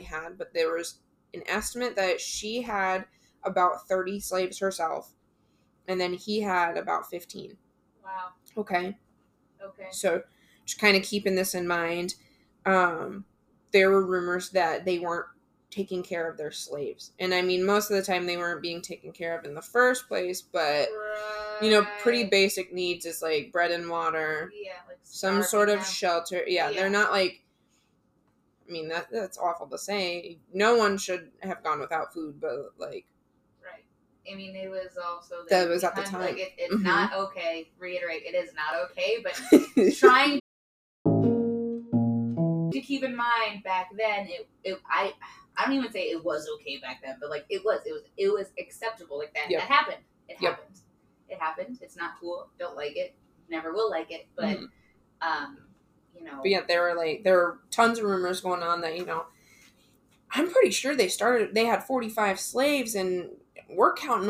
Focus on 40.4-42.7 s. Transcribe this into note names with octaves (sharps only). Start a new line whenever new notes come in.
A1
A#3
A#2
E3